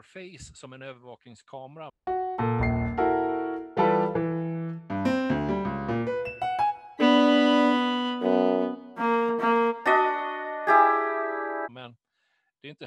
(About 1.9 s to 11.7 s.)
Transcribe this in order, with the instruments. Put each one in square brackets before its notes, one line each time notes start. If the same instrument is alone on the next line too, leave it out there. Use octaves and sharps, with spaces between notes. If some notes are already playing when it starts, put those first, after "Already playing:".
[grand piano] F#4
A#2 A4
D#1 A#1 C7
E4 F#4 A4 A#4
E3 G3 F4 G4 A4 B4
E3
G2
C4
D2
G3
C#2
A#2
B4
E7
F#5
G#5
[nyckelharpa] B3 B5 [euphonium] D4
[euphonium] F#2 [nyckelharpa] B3
[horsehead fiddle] A#3
A#3
[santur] D4 F#4 D#5
E4 G4 G#4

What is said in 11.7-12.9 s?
men det är inte